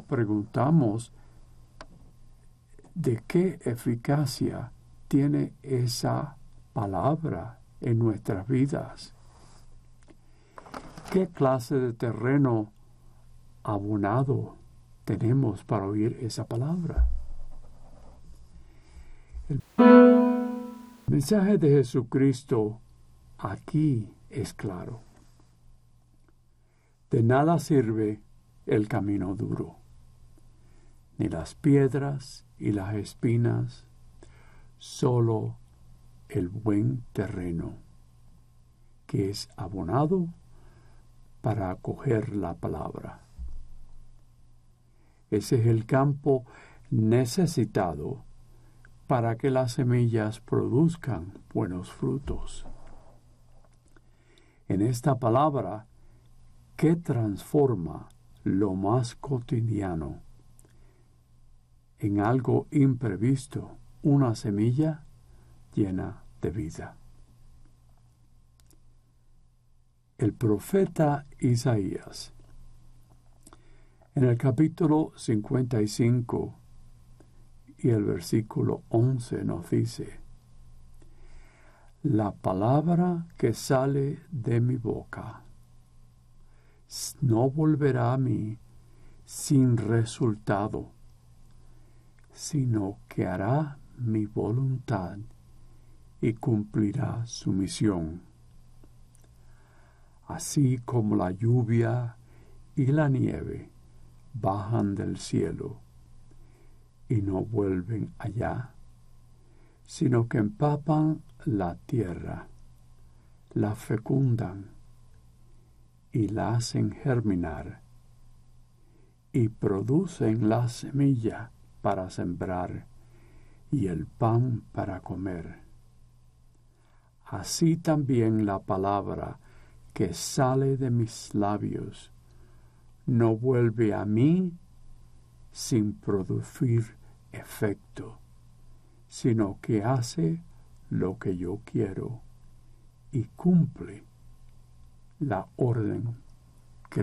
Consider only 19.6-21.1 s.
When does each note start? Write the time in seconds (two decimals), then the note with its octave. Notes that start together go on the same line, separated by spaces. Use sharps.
19.78 A3 B3